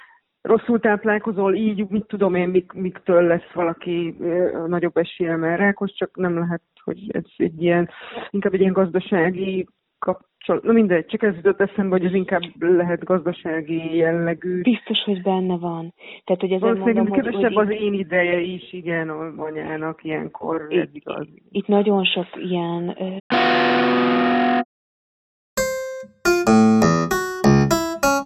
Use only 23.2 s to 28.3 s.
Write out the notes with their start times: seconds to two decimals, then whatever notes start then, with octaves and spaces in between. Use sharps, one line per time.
23.32 B3 F4 F#4
25.58 C5
26.25 F4
26.47 A2
26.82 E2
27.11 F#4
27.44 C#2
27.71 E4
28.03 C#4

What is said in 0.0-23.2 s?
rosszul táplálkozol, így, mit tudom én, mik, miktől lesz valaki nagyobb esélye merrákos, csak nem lehet, hogy ez egy ilyen, inkább egy ilyen gazdasági kapcsolat. Na mindegy, csak ez jutott eszembe, hogy ez inkább lehet gazdasági jellegű. Biztos, hogy benne van. Tehát, hogy ezért mondom, hogy, kevesebb hogy az én ideje is, igen, anyának ilyenkor, itt, ez igaz. Itt nagyon sok ilyen